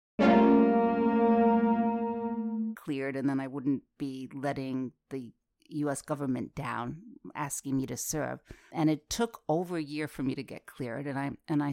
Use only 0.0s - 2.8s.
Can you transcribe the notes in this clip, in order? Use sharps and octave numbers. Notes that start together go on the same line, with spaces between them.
G3 A3 A#3 C#4 F4